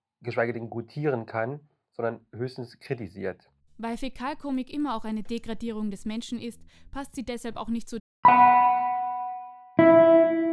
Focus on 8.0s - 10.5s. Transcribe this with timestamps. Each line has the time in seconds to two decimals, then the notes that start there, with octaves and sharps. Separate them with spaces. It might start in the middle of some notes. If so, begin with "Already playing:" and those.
8.25 F#5 B5
9.79 E4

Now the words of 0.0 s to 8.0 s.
geschweige denn gutieren kann, sondern höchstens kritisiert. Weil Fäkalkomik immer auch eine Degradierung des Menschen ist, passt sie deshalb auch nicht zu